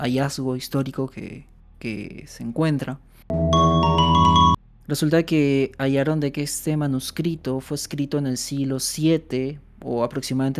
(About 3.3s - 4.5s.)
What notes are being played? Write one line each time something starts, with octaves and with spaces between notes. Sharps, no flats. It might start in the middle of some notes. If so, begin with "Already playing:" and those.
Already playing: E2 D#3 E5
E2 C#6
E2 A#5
B5
G2 C#6
B5
C#6